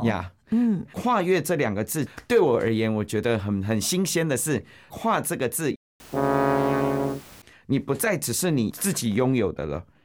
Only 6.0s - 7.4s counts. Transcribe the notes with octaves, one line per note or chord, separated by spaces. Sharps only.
D2 C#3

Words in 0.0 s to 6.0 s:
呀。嗯，跨越这两个字对我而言，我觉得很很新鲜的是，跨这个字，